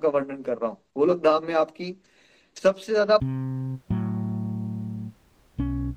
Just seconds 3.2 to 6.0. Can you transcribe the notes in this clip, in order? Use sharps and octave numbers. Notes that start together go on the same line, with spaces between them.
C3
A2 F#3
B1 C#4